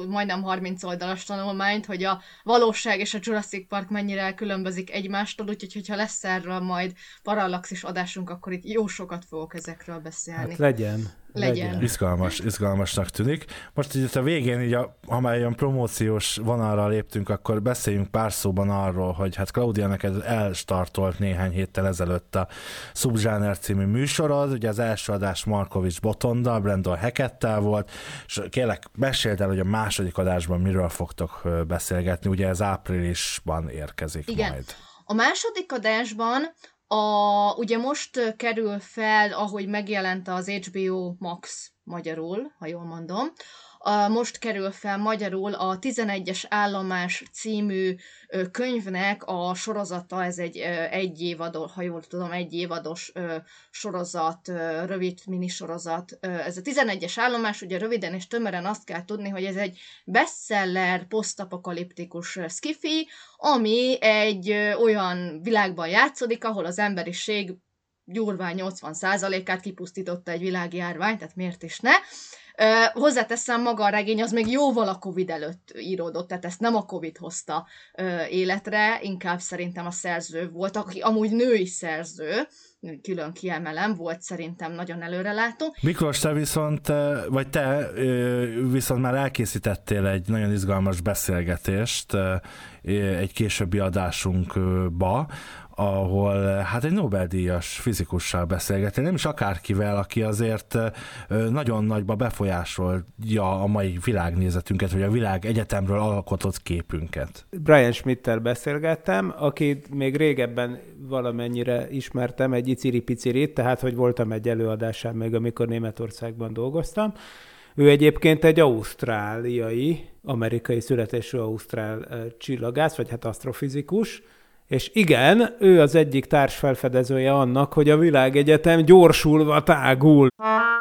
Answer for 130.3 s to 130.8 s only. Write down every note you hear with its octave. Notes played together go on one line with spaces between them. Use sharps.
A3
A#3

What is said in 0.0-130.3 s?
majdnem 30 oldalas tanulmányt, hogy a valóság és a Jurassic Park mennyire elkülönbözik egymástól, úgyhogy hogyha lesz erről majd parallaxis adásunk, akkor itt jó sokat fogok ezekről beszélni. Hát legyen. Legyen. Izgalmas, izgalmasnak tűnik. Most így a végén, így a, ha már ilyen promóciós vonalra léptünk, akkor beszéljünk pár szóban arról, hogy hát Claudia neked elstartolt néhány héttel ezelőtt a Subzsáner című műsorod, ugye az első adás Markovics Botondal, Brandon Hekettel volt, és kérlek, meséld el, hogy a második adásban miről fogtok beszélgetni, ugye ez áprilisban érkezik Igen. majd. A második adásban a, ugye most kerül fel, ahogy megjelent az HBO Max magyarul, ha jól mondom, a, most kerül fel magyarul a 11-es állomás című könyvnek a sorozata, ez egy egy évados, ha jól tudom, egy évados sorozat, rövid minisorozat. Ez a 11-es állomás, ugye röviden és tömören azt kell tudni, hogy ez egy bestseller, posztapokaliptikus skifi, ami egy olyan világban játszódik, ahol az emberiség gyurván 80%-át kipusztította egy világjárvány, tehát miért is ne. Ö, hozzáteszem, maga a regény az még jóval a Covid előtt íródott, tehát ezt nem a Covid hozta életre, inkább szerintem a szerző volt, aki amúgy női szerző, külön kiemelem, volt szerintem nagyon előrelátó. Miklós, te viszont, vagy te viszont már elkészítettél egy nagyon izgalmas beszélgetést egy későbbi adásunkba, ahol hát egy Nobel-díjas fizikussal beszélgettél, nem is akárkivel, aki azért nagyon nagyba befolyásolja a mai világnézetünket, vagy a világ egyetemről alkotott képünket. Brian Schmidt-tel beszélgettem, akit még régebben valamennyire ismertem, egy iciri-picirit, tehát hogy voltam egy előadásán még, amikor Németországban dolgoztam. Ő egyébként egy ausztráliai, amerikai születésű ausztrál csillagász, vagy hát asztrofizikus, és igen, ő az egyik társfelfedezője annak, hogy a világegyetem gyorsulva tágul.